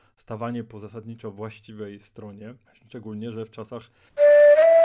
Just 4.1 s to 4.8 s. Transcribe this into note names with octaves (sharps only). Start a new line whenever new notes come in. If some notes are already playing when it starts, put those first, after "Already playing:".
D5
D#5
E5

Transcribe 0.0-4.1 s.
stawanie po zasadniczo właściwej stronie. Szczególnie, że w czasach